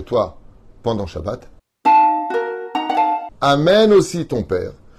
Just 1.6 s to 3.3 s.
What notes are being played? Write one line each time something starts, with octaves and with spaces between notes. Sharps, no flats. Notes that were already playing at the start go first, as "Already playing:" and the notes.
D#4 F5 A5
F#4 A#4
D#4 F#5 A#5
F#5
F5 A5